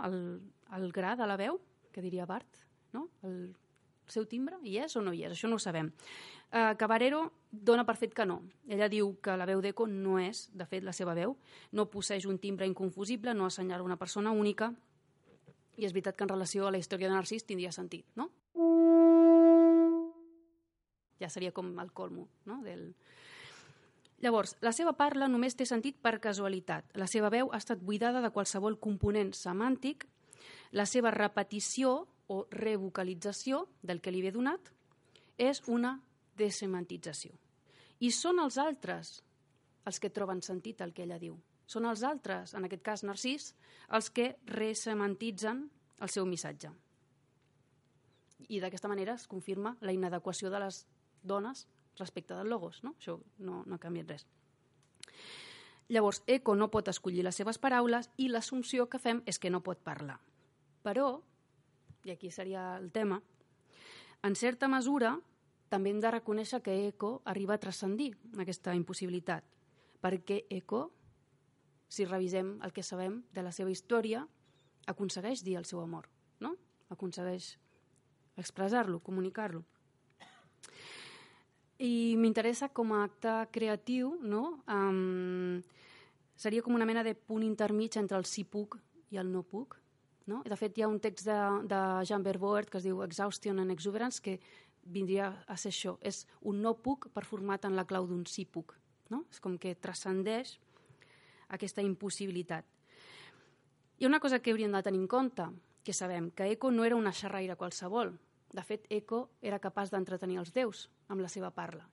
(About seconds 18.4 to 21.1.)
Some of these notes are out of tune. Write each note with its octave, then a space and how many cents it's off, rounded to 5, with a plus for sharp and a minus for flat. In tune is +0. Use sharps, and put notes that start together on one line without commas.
E4 +10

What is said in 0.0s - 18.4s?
el, el gra de la veu, que diria Bart, no? el seu timbre hi és o no hi és? Això no ho sabem. Uh, Cabarero dona per fet que no. Ella diu que la veu d'Eco no és, de fet, la seva veu, no posseix un timbre inconfusible, no assenyala una persona única, i és veritat que en relació a la història de Narcís tindria sentit, no?